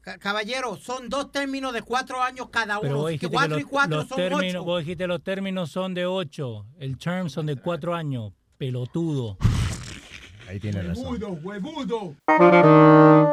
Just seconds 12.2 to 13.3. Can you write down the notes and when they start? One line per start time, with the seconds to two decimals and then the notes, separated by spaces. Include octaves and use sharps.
12.28 D#4
12.39 F3 D4
12.51 F3
12.63 D#3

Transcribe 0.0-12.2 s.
Ca- Caballero, son dos términos de cuatro años cada Pero uno. vos así que dijiste que cuatro los, y cuatro los son términos, ocho. vos dijiste los términos son de ocho, el term son de cuatro años, pelotudo. Ahí tiene Huevudo, huevudo.